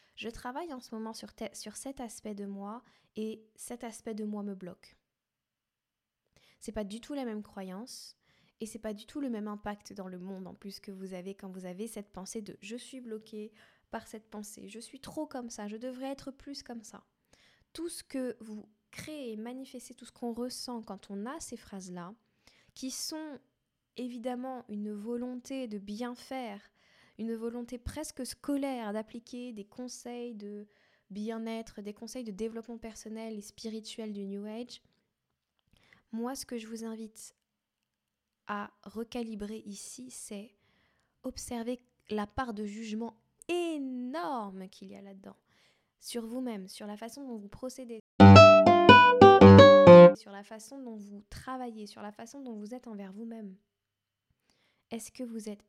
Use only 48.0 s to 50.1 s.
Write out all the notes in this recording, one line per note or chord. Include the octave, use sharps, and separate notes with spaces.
G2
E5
F4
B4
G4
G2
C#5
F3